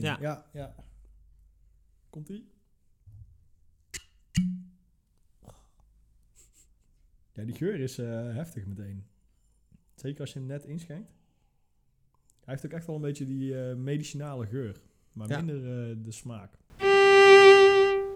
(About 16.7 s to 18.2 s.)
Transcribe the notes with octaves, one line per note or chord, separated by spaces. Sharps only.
G4